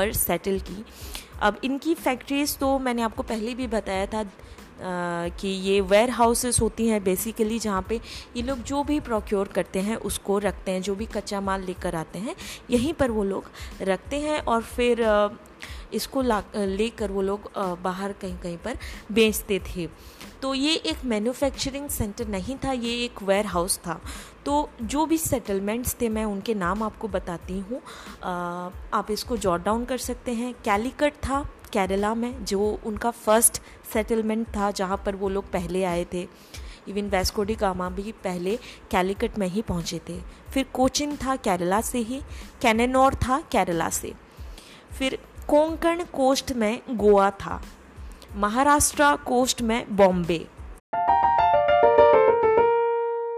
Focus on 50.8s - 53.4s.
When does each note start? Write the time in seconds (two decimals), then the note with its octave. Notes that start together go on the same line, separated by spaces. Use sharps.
50.93 F5 A5
51.08 G5 A#5
51.23 G5 A#5
51.38 F5 A5
51.53 D5 F5
51.68 D5 F5
51.83 A#4 D5
51.98 A#4 D5
52.13 A4 C5
52.28 A#4
52.43 A4
52.57 A#4